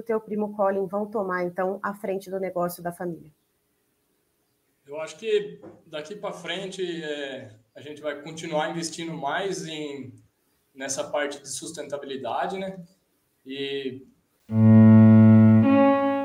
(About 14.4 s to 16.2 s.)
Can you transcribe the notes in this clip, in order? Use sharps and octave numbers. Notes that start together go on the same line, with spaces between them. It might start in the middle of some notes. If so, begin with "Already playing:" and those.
A2
C#4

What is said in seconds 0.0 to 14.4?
o teu primo Colin vão tomar, então, à frente do negócio da família? Eu acho que daqui para frente é, a gente vai continuar investindo mais em nessa parte de sustentabilidade, né? E